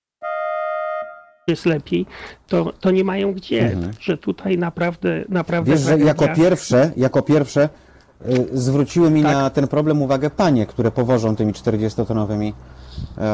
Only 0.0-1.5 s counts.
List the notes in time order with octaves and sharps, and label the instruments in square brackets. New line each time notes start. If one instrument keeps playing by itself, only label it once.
[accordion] D#5 F5